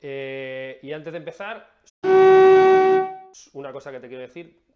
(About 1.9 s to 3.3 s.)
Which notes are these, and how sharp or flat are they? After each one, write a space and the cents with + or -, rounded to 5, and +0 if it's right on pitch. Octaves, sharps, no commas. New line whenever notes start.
F#4 +45